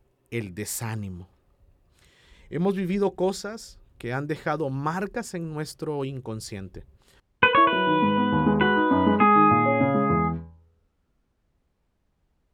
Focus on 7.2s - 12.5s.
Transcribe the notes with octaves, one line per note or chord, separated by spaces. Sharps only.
A#4 B4
E4 C#5
B4
F#3
D#3
G#2
B3
D#2
G#3
F#4 B4
D#4
F#2
G#3
G#3 G#4
D#3
A#2
C#4
C#3
G#3
E2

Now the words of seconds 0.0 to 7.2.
el desánimo. Hemos vivido cosas que han dejado marcas en nuestro inconsciente.